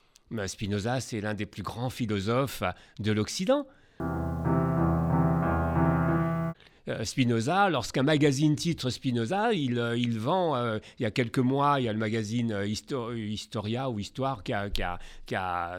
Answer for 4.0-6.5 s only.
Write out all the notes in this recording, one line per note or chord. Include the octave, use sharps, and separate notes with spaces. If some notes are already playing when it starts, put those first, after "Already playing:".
Already playing: E2 C3 E3
E2
C3 E3
E2
C3 E3
E2
C3 E3
E3